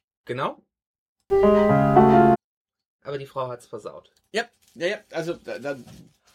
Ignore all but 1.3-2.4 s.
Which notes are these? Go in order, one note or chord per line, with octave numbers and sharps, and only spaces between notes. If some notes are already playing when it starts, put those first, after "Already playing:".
Already playing: G4
G#3
C#3
A3 F#4
F4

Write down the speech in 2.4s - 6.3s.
Aber die Frau hat's versaut. Ja, ja, ja, also, da, da,